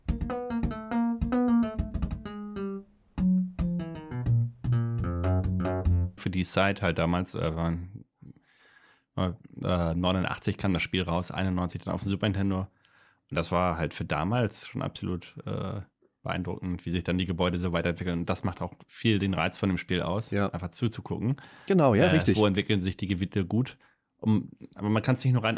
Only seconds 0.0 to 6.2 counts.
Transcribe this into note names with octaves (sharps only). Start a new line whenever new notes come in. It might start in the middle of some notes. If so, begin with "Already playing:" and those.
A#3
A#3
B3
A#3
A#3
A3
A#3
A#3
B3
A#3
A3
A3
A3
G#3
A3
G#3
G3
F#3
F3
E3
D#3
B2
A#2
B2
A#2
F#2
F2
F#2
F#2
F2
F#2
F2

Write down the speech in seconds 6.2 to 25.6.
für die Site halt damals äh, äh, 89 kam das Spiel raus, 91 dann auf dem Super Nintendo. Und das war halt für damals schon absolut äh, beeindruckend, wie sich dann die Gebäude so weiterentwickeln. Und das macht auch viel den Reiz von dem Spiel aus, ja. einfach zuzugucken. Genau, ja, äh, richtig. Wo entwickeln sich die Gebiete gut. Um, aber man kann es nicht nur rein